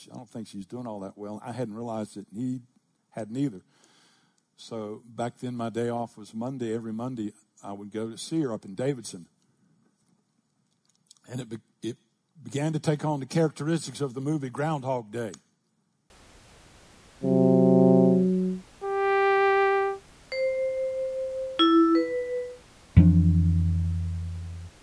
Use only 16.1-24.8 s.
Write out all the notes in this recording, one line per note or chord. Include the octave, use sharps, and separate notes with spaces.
C3 F#3
G4
C5
E4
B4
F2 E3 F3 D4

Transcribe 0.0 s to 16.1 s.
I don't think she's doing all that well." I hadn't realized it. He hadn't either. So back then, my day off was Monday. Every Monday, I would go to see her up in Davidson. And it, be, it began to take on the characteristics of the movie Groundhog Day.